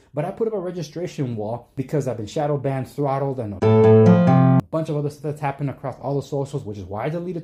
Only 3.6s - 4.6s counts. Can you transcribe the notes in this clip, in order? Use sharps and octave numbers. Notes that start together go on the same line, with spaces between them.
A2 A4
A2
F3
C3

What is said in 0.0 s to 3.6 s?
But I put up a registration wall because I've been shadow banned, throttled, and a